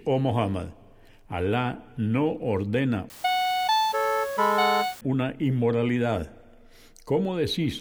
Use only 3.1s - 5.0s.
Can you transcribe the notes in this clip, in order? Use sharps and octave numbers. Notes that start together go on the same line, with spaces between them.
F#5
A5
A4 C#5
G#3 A4 B5
F#5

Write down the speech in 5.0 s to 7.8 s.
una inmoralidad. ¿Cómo decís